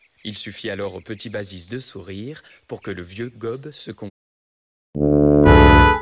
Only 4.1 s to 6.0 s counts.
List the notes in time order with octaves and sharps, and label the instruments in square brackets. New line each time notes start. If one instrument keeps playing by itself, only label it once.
[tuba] D2
[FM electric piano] C2 F2 G#2 [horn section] G#4 A4 B4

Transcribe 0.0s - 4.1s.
Il suffit alors au petit Basis de sourire pour que le vieux gobe ce qu'on